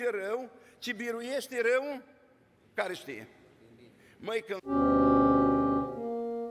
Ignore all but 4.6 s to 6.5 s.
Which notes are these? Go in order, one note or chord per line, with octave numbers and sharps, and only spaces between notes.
D2 B2 C#4 G4
A#3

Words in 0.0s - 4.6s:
de rău, ci biruiește rău care știe. Măi, când